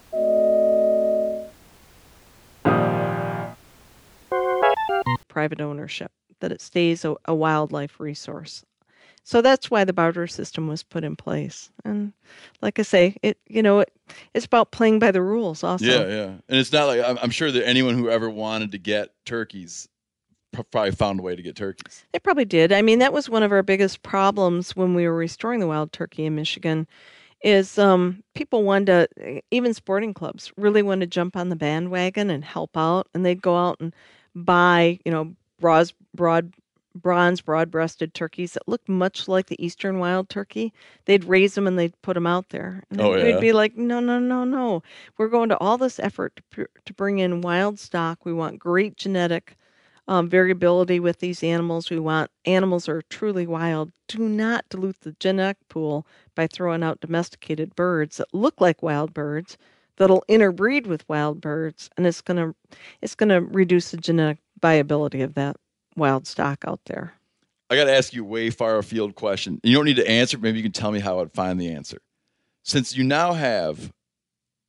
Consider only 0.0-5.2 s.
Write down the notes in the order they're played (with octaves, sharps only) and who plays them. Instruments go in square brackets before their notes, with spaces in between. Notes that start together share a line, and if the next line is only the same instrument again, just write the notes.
[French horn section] A3 C4 F#4 D5 D#5
[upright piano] G#1 A#2 F3 G3 D#6
[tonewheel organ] F#4 C5
G#4 B4 C#5 E5 F5 G#5
A5
G4 F5
B2 A#5 C6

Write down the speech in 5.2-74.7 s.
private ownership that it stays a, a wildlife resource so that's why the barter system was put in place and like i say it you know it, it's about playing by the rules also Yeah, yeah. And it's not like I'm, I'm sure that anyone who ever wanted to get turkeys probably found a way to get turkeys. They probably did. I mean, that was one of our biggest problems when we were restoring the wild turkey in Michigan. Is um, people wanted to, even sporting clubs really wanted to jump on the bandwagon and help out, and they'd go out and buy, you know, broad, broad, bronze, broad-breasted turkeys that looked much like the eastern wild turkey. They'd raise them and they'd put them out there, and Oh, we'd yeah. be like, no, no, no, no. We're going to all this effort to pr- to bring in wild stock. We want great genetic um, variability with these animals. We want animals that are truly wild. Do not dilute the genetic pool by throwing out domesticated birds that look like wild birds that'll interbreed with wild birds, and it's gonna it's gonna reduce the genetic viability of that wild stock out there. I got to ask you a way far afield question. You don't need to answer. Maybe you can tell me how I'd find the answer. Since you now have,